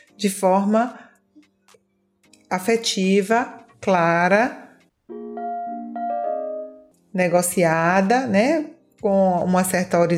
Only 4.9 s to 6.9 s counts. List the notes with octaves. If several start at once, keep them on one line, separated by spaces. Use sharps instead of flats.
A#3 F4 G#4
F5
A#3 D4 G4
F5
D5
C4 D#4 G#4 D#5